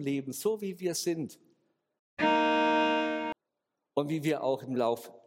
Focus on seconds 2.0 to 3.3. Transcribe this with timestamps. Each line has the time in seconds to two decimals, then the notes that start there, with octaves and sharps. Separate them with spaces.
2.19 A#3 D#4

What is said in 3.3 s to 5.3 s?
und wie wir auch im Lauf